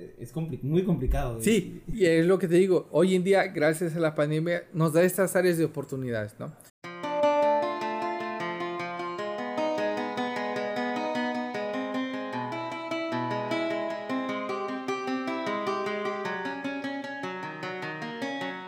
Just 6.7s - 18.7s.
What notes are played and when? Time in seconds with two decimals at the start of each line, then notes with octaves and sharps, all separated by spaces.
6.84 F3
7.03 D4
7.23 D4
7.42 A3
7.62 F4
7.81 A3
8.02 F4
8.20 A3
8.40 F3
8.60 F4
8.79 F3
8.99 F4
9.18 G#3
9.38 B3
9.57 D#4
9.78 G#3
9.97 B3
10.17 B3
10.36 G#3
10.56 G#3
10.76 B3
10.96 D#4
11.15 B3
11.34 B3
11.54 G#3
11.73 C4
11.94 C4
12.13 G#3
12.33 B2
12.52 E4
12.72 E4
12.91 E4
13.12 B2
13.31 G#3
13.51 E4
13.70 G#3
13.90 G#3
14.09 C4
14.29 G#3
14.49 G4
14.68 C4
14.88 G4
15.07 C4
15.27 E4
15.46 G#3
15.67 G4
15.86 G#3
16.05 G4
16.25 F#3
16.45 C#4
16.64 C#4
16.84 C#4
17.04 C#4
17.23 F#3
17.43 D#3
17.63 F#3
17.82 D#3
18.02 A#3
18.22 C#4
18.41 F#3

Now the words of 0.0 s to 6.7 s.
es muy complicado. Sí, y es lo que te digo, hoy en día, gracias a la pandemia, nos da estas áreas de oportunidades, ¿no?